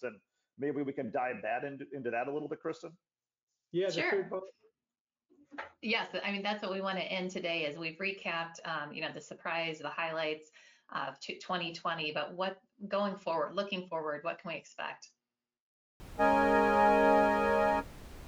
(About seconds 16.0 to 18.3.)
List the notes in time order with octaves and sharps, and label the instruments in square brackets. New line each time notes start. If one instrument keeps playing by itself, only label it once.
[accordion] G#3 C#4 A#4 D#5 G#5